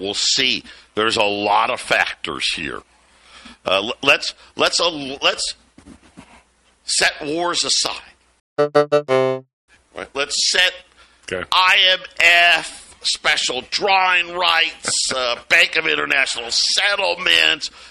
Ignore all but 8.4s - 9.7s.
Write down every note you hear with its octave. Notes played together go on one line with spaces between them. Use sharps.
D3
D3
D3
C3